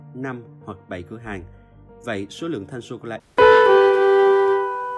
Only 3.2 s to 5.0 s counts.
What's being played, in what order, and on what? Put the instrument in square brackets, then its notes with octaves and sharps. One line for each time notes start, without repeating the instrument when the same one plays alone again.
[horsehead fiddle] A4 [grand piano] B4
[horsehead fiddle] G4
G4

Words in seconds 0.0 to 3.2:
5 hoặc 7 cửa hàng. Vậy số lượng thanh sô-cô-la